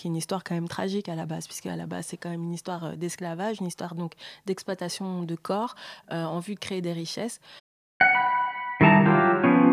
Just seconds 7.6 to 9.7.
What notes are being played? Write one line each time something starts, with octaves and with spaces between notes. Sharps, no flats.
F#5
B5
D#3 G3 E4 A5 A#5
F#3 F4 G4
F3 B3 C#4